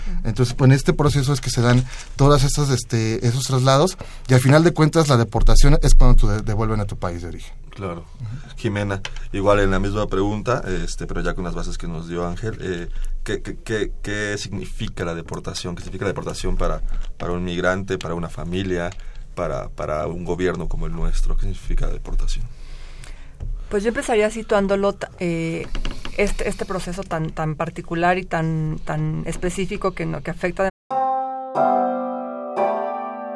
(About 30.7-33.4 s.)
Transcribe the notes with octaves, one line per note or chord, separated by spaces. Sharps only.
C4
G3 B3 C5 E5
A3 G4 D5 B5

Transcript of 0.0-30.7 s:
Entonces, pues en este proceso es que se dan todas esas, este, esos traslados y al final de cuentas la deportación es cuando te devuelven a tu país de origen. Claro. Jimena, igual en la misma pregunta, este, pero ya con las bases que nos dio Ángel, eh, ¿qué, qué, qué, significa la deportación? ¿Qué significa la deportación para, para un migrante, para una familia, para, para un gobierno como el nuestro? ¿Qué significa la deportación? Pues yo empezaría situándolo eh, este, este proceso tan tan particular y tan tan específico que, no, que afecta de